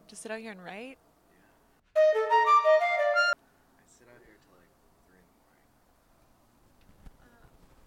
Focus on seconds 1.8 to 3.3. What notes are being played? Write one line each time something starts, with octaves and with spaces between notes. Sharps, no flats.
D#5
A4
A#5
D6
D#5
F5
D5
F6